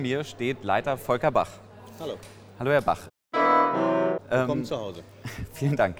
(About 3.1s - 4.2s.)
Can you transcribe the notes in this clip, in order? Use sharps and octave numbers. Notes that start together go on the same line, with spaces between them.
F#2 D3 A#3 B3 E4 D#5
C3 E3 F#3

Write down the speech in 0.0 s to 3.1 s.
mir steht Leiter Volker Bach. Hallo. Hallo Herr Bach.